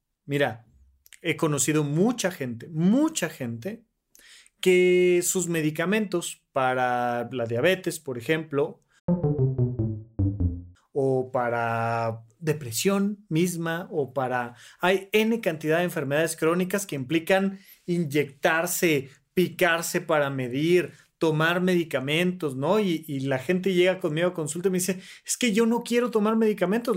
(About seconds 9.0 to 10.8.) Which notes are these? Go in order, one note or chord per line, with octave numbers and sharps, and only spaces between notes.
F3
D3
C3
B2
A2
G2
F2